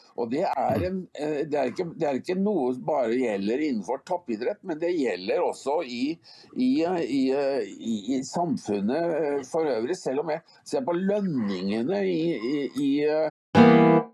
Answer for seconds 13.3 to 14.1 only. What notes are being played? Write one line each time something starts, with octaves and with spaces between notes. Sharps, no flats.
E3 G3 A#3 B3